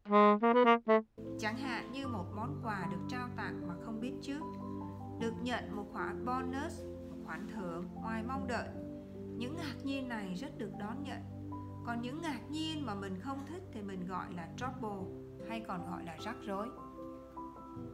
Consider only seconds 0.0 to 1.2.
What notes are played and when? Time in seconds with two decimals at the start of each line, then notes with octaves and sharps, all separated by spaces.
0.08 G#3
0.42 A#3
0.54 B3
0.65 A#3
0.88 A3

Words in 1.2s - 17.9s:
Chẳng hạn như một món quà được trao tặng mà không biết trước, được nhận một khoản bonus khoản thưởng ngoài mong đợi. Những ngạc nhiên này rất được đón nhận. Còn những ngạc nhiên mà mình không thích thì mình gọi là trouble, hay còn gọi là rắc rối.